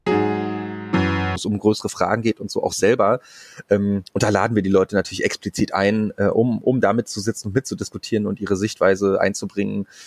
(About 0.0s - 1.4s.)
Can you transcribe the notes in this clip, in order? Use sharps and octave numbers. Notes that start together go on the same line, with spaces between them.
G#2 F#3 G#4
F#2 E3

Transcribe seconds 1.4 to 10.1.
es um größere Fragen geht und so auch selber. Ähm, und da laden wir die Leute natürlich explizit ein, äh, um, um damit zu sitzen und mitzudiskutieren und ihre Sichtweise einzubringen.